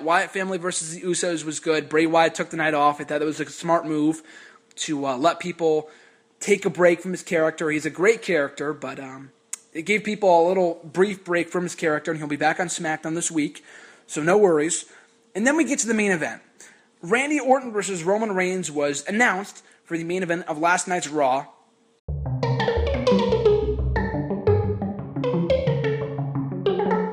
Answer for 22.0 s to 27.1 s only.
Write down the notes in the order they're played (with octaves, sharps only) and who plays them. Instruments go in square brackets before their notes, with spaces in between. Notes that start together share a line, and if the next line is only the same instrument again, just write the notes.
[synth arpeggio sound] D2
C3
C3 A#4
G3 A4
A#4
D2
C#5
B2 C5
B4
G3
A#4
C2 A4
C2 G#4
C2
C2
G2 A4
D3
G3
G2 G#4
G2
G3
C#3
C#3
B4
F3
D#2 C5
C#3 A#4
C#3 A4
C#3
C#3
C#3
F#3
F#3 G4
G#4
F#3 A4